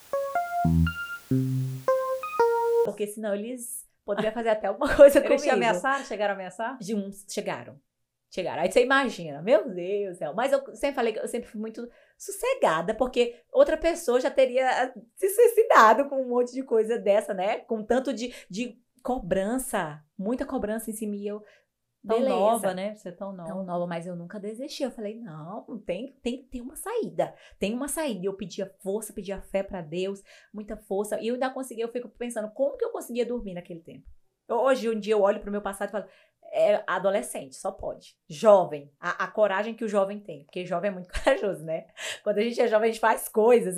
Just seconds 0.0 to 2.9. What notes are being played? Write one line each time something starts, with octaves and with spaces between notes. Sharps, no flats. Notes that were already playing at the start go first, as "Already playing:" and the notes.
C#5
F5
E2
F6
C3
C5
D#6
A#4